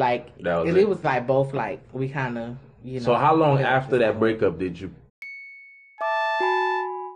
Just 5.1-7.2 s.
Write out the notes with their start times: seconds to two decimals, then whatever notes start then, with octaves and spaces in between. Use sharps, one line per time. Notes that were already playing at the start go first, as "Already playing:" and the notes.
5.22 C#7
6.01 E5 A5 D6
6.40 F#4 G#5 B5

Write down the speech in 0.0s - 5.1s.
Like, That was it, it. it was like both, like we kind of, you know. So how long after that breakup did you